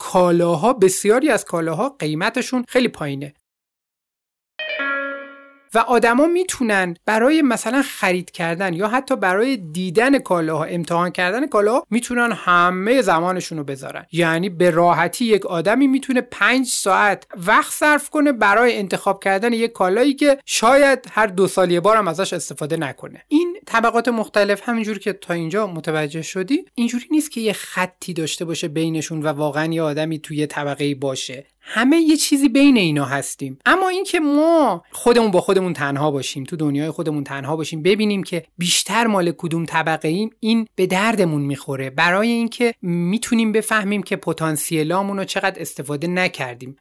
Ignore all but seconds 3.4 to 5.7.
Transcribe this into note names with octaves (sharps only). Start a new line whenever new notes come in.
D#5
D5
C#4